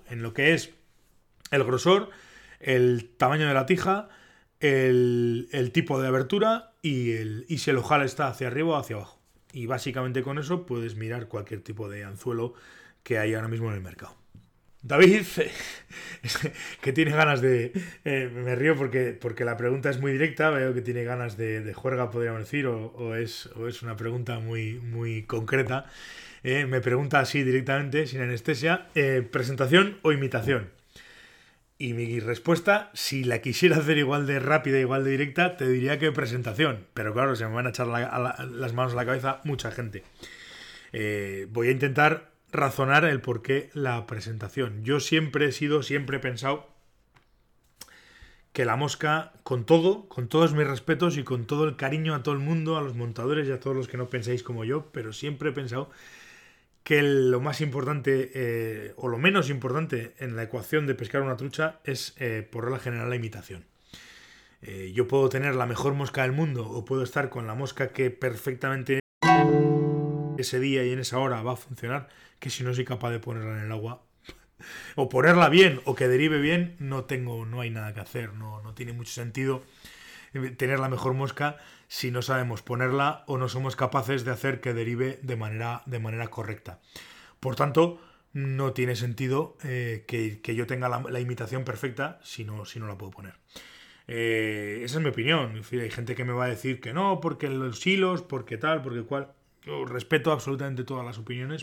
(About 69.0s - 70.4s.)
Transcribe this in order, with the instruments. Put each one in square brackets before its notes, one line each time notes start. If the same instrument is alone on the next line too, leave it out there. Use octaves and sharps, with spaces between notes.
[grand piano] E3 [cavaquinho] F#4 C#5 G5 B5
[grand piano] D3
D3